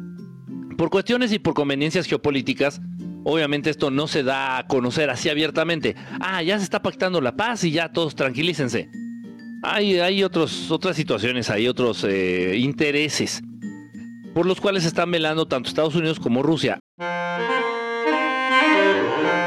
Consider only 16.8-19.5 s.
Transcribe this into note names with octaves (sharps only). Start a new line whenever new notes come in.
F3
A#3
C4
A#3
D#4
C4
C4
D#4
G3
G2
A#2
C3
D#3
F3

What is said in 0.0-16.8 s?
Por cuestiones y por conveniencias geopolíticas, obviamente esto no se da a conocer así abiertamente. Ah, ya se está pactando la paz y ya todos tranquilícense. Hay, hay otros, otras situaciones, hay otros eh, intereses por los cuales están velando tanto Estados Unidos como Rusia.